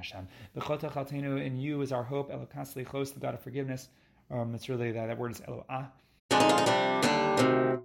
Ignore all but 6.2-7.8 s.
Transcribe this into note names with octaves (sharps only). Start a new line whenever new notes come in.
F2 D3 G#3 D4
D#4
F4
D#4
F2 C3 G3 D4
D#2 D3 G3 D4
D2 C3 D#3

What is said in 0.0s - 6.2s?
Hashem. In you is our hope. Elokas slichos, the God of forgiveness. Um, it's really that, that word is Eloah.